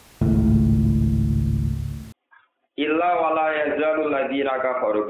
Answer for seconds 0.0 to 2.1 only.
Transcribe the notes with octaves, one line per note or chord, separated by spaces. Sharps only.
G#1 C#2 A2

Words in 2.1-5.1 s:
Illa wala yazalu ladina kafaru.